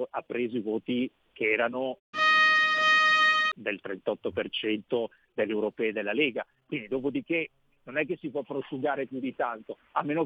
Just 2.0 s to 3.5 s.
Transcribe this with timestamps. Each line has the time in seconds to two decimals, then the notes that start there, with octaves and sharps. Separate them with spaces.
2.16 D#5
2.80 D#5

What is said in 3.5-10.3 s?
del 38% delle europee della Lega. Quindi dopodiché non è che si può prosciugare più di tanto, a meno